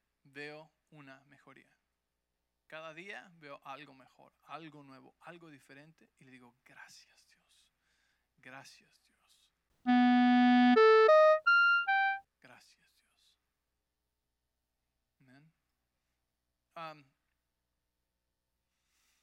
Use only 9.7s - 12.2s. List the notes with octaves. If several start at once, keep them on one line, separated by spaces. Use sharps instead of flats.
B3
A4
D#5
F6
G5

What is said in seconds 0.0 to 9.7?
veo una mejoría. Cada día veo algo mejor, algo nuevo, algo diferente y le digo, gracias Dios. Gracias Dios,